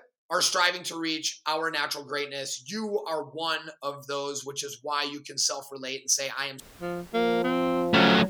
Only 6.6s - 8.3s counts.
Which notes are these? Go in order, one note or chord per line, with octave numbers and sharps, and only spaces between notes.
F3
F3 A#3
C4
F#3 A3 C#4